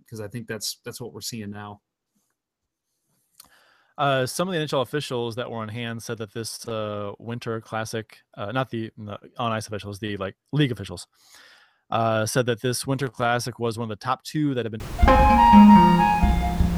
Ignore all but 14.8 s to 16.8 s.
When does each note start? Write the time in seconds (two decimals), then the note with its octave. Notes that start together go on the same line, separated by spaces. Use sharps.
14.99 F5
15.02 A#3
15.07 C4 G#5
15.19 C4
15.30 A#3
15.37 A#5
15.53 G#3
15.68 A#5
15.75 F3
15.98 G#5
16.21 G#3 F5
16.29 F3
16.60 F3